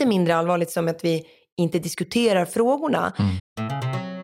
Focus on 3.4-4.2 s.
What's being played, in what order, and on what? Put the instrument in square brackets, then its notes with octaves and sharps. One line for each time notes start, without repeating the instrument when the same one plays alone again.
[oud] A2
C#3
C3
F#3